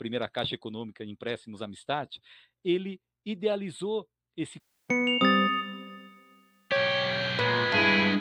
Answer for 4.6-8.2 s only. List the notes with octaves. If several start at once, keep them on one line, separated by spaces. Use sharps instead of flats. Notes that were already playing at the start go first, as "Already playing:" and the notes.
B3 C#7
F7
G3 C4 D#6 A6
B1 G4 C#5
A#2 G#3 B3 B4
G2 E4 G#4